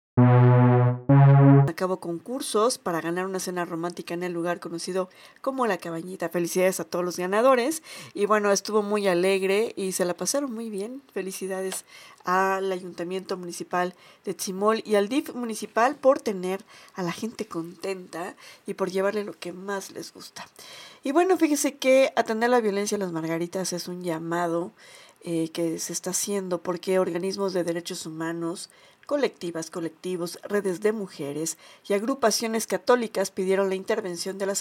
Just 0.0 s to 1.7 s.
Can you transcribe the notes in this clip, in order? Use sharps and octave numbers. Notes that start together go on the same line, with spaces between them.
B2
C#3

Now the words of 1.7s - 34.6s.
a cabo concursos para ganar una cena romántica en el lugar conocido como La Cabañita. Felicidades a todos los ganadores y bueno, estuvo muy alegre y se la pasaron muy bien. Felicidades al Ayuntamiento Municipal de Tzimol y al DIF municipal por tener a la gente contenta y por llevarle lo que más les gusta. Y bueno, fíjese que atender la violencia a las margaritas es un llamado eh, que se está haciendo porque organismos de derechos humanos, colectivas, colectivos, redes de mujeres y agrupaciones católicas pidieron la intervención de las